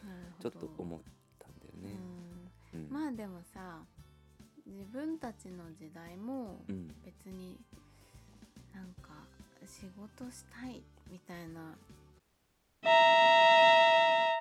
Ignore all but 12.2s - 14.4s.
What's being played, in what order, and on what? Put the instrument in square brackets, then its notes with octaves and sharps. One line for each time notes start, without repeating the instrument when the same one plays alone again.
[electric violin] E5 A#5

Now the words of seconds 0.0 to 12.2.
ちょっと思ったんだよね。うん。まあでもさ自分たちの時代もうん別になんか仕事したいみたいな